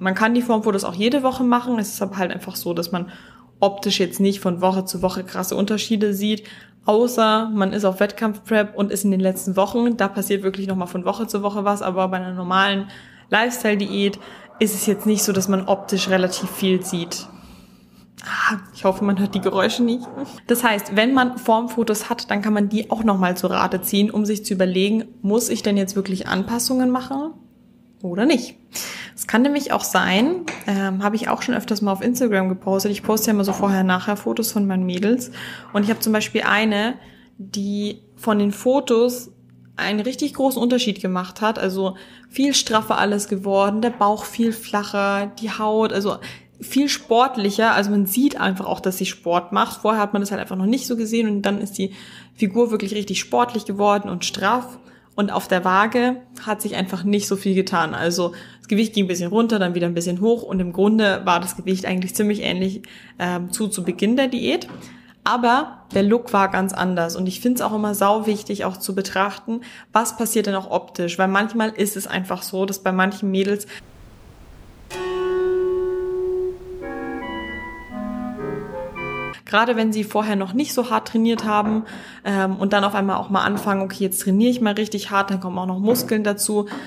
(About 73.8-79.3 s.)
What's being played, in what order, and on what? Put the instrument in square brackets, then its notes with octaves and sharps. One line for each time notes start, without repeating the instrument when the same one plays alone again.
[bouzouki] F3 F#3 F#4
[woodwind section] C4 C#4 E4 F#4 A#4 C#5
C#2 A#3 E4 B5
G#3 B3
D3 F3 F#3 D#4 G4 G#4
F3
C#3 B3 F4 C5 B5 D6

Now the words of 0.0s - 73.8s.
Man kann die Formfotos auch jede Woche machen, es ist aber halt einfach so, dass man optisch jetzt nicht von Woche zu Woche krasse Unterschiede sieht, außer man ist auf Wettkampfprep und ist in den letzten Wochen, da passiert wirklich nochmal von Woche zu Woche was, aber bei einer normalen Lifestyle-Diät ist es jetzt nicht so, dass man optisch relativ viel sieht. Ah, ich hoffe, man hört die Geräusche nicht. Das heißt, wenn man Formfotos hat, dann kann man die auch nochmal zu Rate ziehen, um sich zu überlegen, muss ich denn jetzt wirklich Anpassungen machen oder nicht? Es kann nämlich auch sein, ähm, habe ich auch schon öfters mal auf Instagram gepostet. Ich poste ja immer so vorher-nachher Fotos von meinen Mädels. Und ich habe zum Beispiel eine, die von den Fotos einen richtig großen Unterschied gemacht hat. Also viel straffer alles geworden, der Bauch viel flacher, die Haut, also viel sportlicher. Also man sieht einfach auch, dass sie Sport macht. Vorher hat man das halt einfach noch nicht so gesehen und dann ist die Figur wirklich richtig sportlich geworden und straff. Und auf der Waage hat sich einfach nicht so viel getan. Also das Gewicht ging ein bisschen runter, dann wieder ein bisschen hoch und im Grunde war das Gewicht eigentlich ziemlich ähnlich ähm, zu zu Beginn der Diät. Aber der Look war ganz anders und ich finde es auch immer sau wichtig, auch zu betrachten, was passiert denn auch optisch, weil manchmal ist es einfach so, dass bei manchen Mädels,